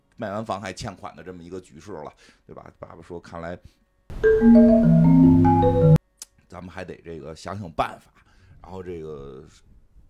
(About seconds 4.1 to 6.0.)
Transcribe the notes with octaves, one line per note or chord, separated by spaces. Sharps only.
A4
A#3
D#5
E5
E3
C4
G2
G#5
B4
D#3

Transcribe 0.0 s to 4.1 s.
卖完房还欠款的这么一个局势了，对吧？爸爸说：“看来